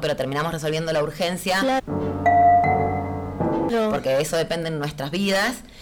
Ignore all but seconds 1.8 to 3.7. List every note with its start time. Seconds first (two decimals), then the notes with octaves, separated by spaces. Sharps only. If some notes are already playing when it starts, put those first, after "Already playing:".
1.87 G1 F#2 D3
2.26 F5
2.63 G1 F#2 D3 F#5
3.40 F#1 F2 C#3 E3